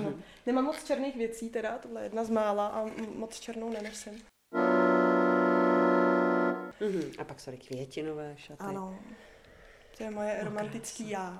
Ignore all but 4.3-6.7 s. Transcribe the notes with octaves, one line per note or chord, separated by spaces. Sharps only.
F#3 B3 D4 F4 A#4 E5